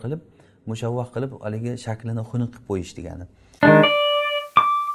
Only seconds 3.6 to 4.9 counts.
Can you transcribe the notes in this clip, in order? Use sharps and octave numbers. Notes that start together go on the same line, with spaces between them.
D#3 G#3 D4
D5
D6